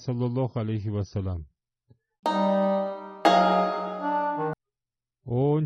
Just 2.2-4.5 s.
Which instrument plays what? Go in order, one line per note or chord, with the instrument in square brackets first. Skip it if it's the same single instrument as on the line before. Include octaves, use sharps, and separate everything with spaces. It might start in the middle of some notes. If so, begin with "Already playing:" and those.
[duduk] G3 [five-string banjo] D#4
[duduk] F#3 [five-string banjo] G#4 D#5 F5
[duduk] D4
D#3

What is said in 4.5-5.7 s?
Он